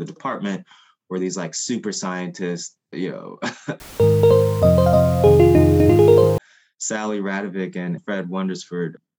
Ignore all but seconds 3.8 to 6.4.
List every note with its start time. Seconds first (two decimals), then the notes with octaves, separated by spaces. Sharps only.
4.00 G#2 D#3 A#4
4.23 A#4
4.31 G#2 D#3 C5
4.62 F2 C3 F3 D#5
4.78 C5
4.86 F5
4.93 F2 C3 F3 D#5
5.24 F2 C3 D#3 G#4
5.40 F4
5.55 F2 C3 D#3 D#4
5.80 D#4
5.87 G#2 D#3 F4
5.99 G#4
6.08 A#4
6.18 D#3 C5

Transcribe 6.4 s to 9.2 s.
Sally Radovick and Fred Wondisford.